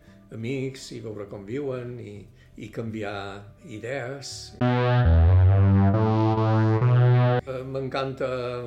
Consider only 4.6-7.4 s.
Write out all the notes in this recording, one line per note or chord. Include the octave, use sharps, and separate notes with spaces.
B2
E2
F#2
G2
A2
A2
B2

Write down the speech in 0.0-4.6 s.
amics i veure com viuen i, i canviar idees.